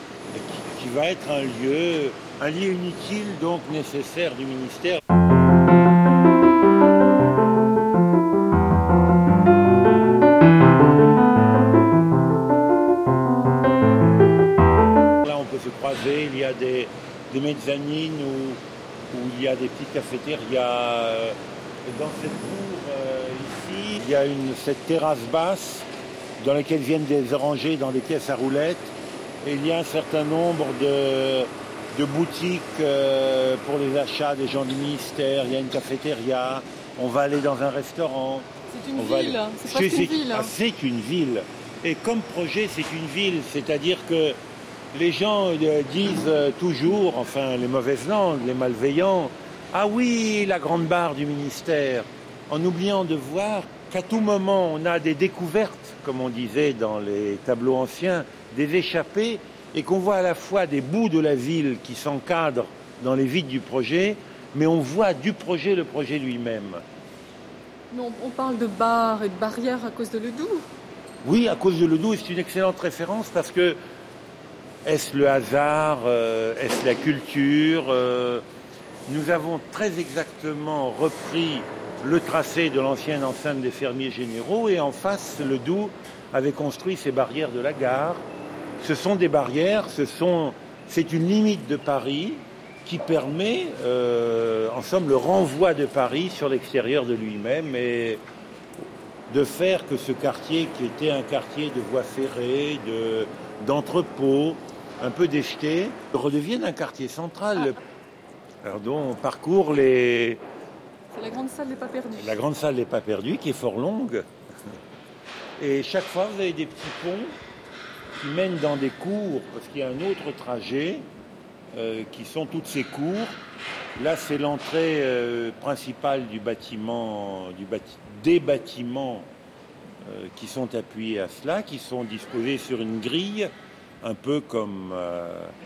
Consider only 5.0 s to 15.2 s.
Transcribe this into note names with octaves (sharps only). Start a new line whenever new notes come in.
F2
C3
F3
F3
F3
C4
E4
E4
G3
D4
C4
C3
A3
A3
A3
F3
E4
G3
E2
E2
F3
F3
G2
F4
B2
A3
B2
D4
E3
C3
D3
A3
B3
A2
C4
E4
E3
C3
A4
D4
F4
F4
C3
B3
C3
C4
A2
E3
G4
G4
E2
A3
D4